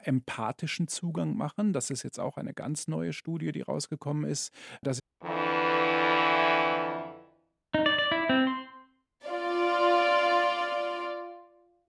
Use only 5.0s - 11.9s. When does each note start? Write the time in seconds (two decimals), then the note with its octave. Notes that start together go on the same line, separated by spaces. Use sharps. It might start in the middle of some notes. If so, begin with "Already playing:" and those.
5.23 F2 D3 E3
7.74 D#4
7.86 D5
7.98 D5
8.11 E4
8.29 C4
8.47 C6
9.26 F4 D5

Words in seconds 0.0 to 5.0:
empathischen Zugang machen. Das ist jetzt auch eine ganz neue Studie, die rausgekommen ist, dass